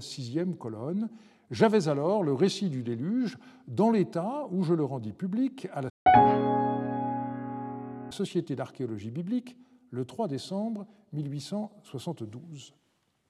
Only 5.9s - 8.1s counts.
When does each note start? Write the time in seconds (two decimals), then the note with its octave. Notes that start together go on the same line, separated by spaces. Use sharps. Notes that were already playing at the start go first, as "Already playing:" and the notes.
6.06 F#5
6.14 B2 G#3 C#4 G#4 G#5